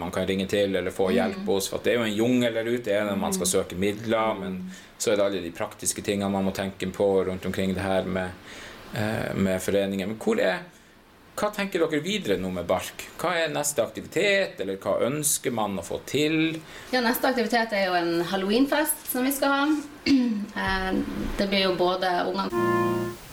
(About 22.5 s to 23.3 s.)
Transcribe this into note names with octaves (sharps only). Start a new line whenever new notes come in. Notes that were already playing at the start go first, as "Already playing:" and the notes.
A#2 F3 G#3 A#3 E4 F4